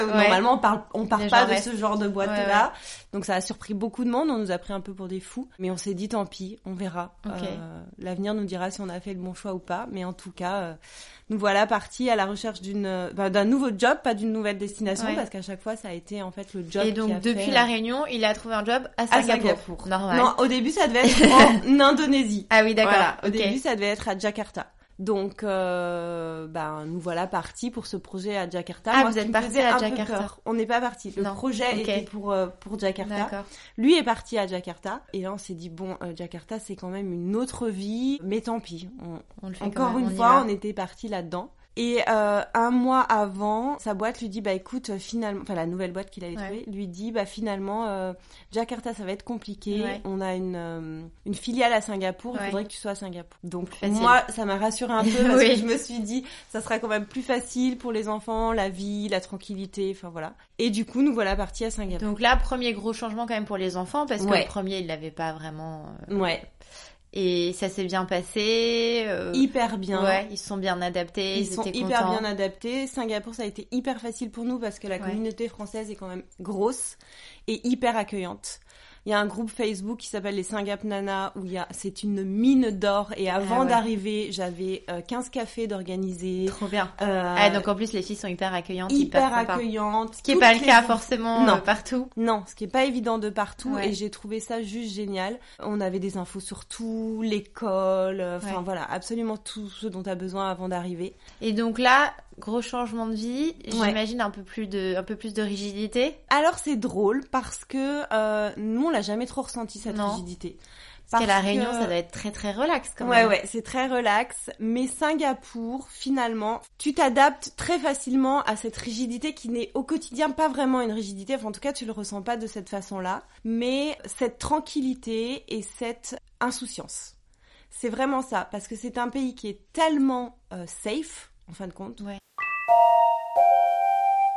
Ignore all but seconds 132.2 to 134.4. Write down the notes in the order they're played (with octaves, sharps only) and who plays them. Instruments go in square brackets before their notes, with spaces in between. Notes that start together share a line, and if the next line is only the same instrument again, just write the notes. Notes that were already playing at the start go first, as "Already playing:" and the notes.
[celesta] D6 B6 E7
[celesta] E5 F5 [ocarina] A#5
[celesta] C#5 F5 [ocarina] G5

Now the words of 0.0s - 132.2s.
Normalement, on parle, on part pas gens de ce genre de boîte Ouais, là. Donc ça a surpris beaucoup de monde, on nous a pris un peu pour des fous, mais on s'est dit tant pis, on verra. Euh, L'avenir nous dira si on a fait le bon choix ou pas, mais en tout cas, euh, nous voilà partis à la recherche d'une, euh, bah, d'un nouveau job, pas d'une nouvelle destination, Ouais. parce qu'à chaque fois, ça a été en fait le job. Et qui donc a depuis fait, la Réunion, il a trouvé un job à à Singapour. Normal. Non, au début, ça devait être en Indonésie. Ah oui d'accord. Voilà, au début, ça devait être à Jakarta. Donc, euh, ben, nous voilà partis pour ce projet à Jakarta. Ah, Moi, vous êtes partis à Jakarta. On n'est pas parti. Le Non, projet était pour euh, pour Jakarta. Lui est parti à Jakarta. Et là, on s'est dit bon, euh, Jakarta, c'est quand même une autre vie. Mais tant pis. On- On le fait quand encore une on fois, on était parti là-dedans. Et euh, un mois avant, sa boîte lui dit bah écoute euh, finalement, enfin la nouvelle boîte qu'il avait Ouais. trouvée lui dit bah finalement euh, Jakarta ça va être compliqué. Ouais. On a une euh, une filiale à Singapour, il Ouais. faudrait que tu sois à Singapour. Donc Facile. moi ça m'a rassuré un peu parce Oui. que je me suis dit ça sera quand même plus facile pour les enfants, la vie, la tranquillité, enfin voilà. Et du coup nous voilà partis à Singapour. Donc là, premier gros changement quand même pour les enfants parce que le premier, il l'avait pas vraiment. euh, Ouais, Et ça s'est bien passé. euh, hyper bien. Ouais, ils sont bien adaptés. Ils, Ils sont étaient hyper contents. bien adaptés. Singapour, ça a été hyper facile pour nous parce que la Ouais. communauté française est quand même grosse et hyper accueillante. Il y a un groupe Facebook qui s'appelle les Singap Nana où il y a, c'est une mine d'or et avant Ah ouais. d'arriver, j'avais euh, 15 cafés d'organiser. Trop bien. Euh, Ah, donc en plus, les filles sont hyper accueillantes, hyper, accueillantes. Ce qui est Toutes pas le cas forcément Non. euh, partout. Non, ce qui est pas évident de partout Ouais. et j'ai trouvé ça juste génial. On avait des infos sur tout, l'école, euh, enfin Ouais. voilà, absolument tout ce dont tu as besoin avant d'arriver. Et donc là, gros changement de vie. J'imagine un peu plus de, un peu plus de rigidité. Alors c'est drôle parce que euh, nous on l'a jamais trop ressenti cette Non. rigidité. Parce, qu'à la que- Réunion, ça doit être très très relax quand Ouais même. ouais, c'est très relax. Mais Singapour, finalement, tu t'adaptes très facilement à cette rigidité qui n'est au quotidien pas vraiment une rigidité. Enfin en tout cas tu le ressens pas de cette façon-là, mais cette tranquillité et cette insouciance. C'est vraiment ça parce que c'est un pays qui est tellement euh, safe en fin de compte, Ouais.